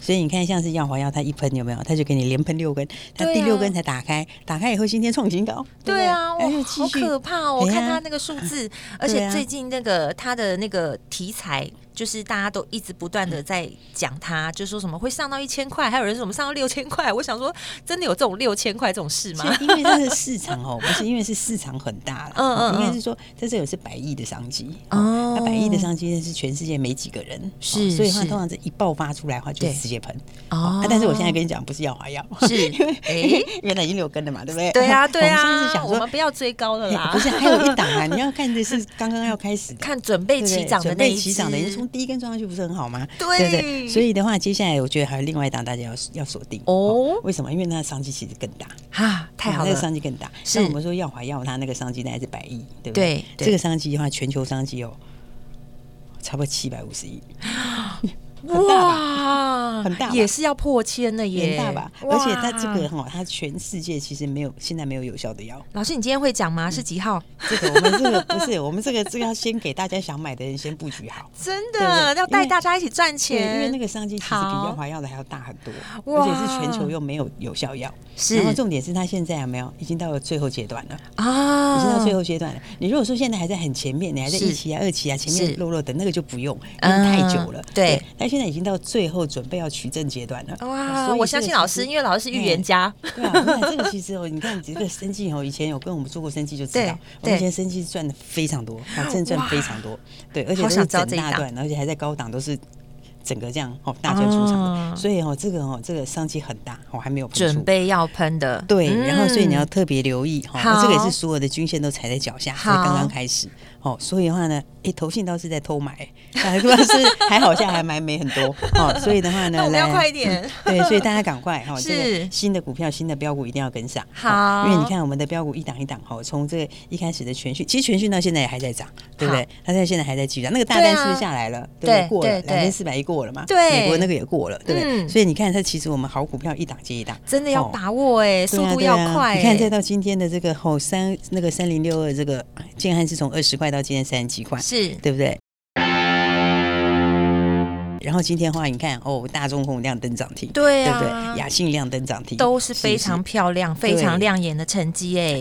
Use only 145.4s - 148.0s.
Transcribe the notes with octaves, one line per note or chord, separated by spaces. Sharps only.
F2 A4